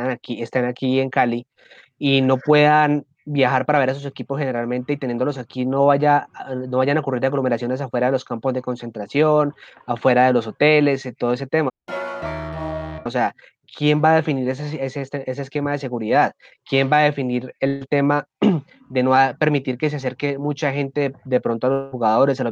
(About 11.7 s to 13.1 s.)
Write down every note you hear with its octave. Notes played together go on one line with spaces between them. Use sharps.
F#2 A#2 B3 F4 C#5
D#2 B2 E5 A#5 D6
D#3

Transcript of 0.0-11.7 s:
aquí, estén aquí en Cali y no puedan viajar para ver a sus equipos generalmente y teniéndolos aquí no, vaya, no vayan a ocurrir aglomeraciones afuera de los campos de concentración, afuera de los hoteles, todo ese tema.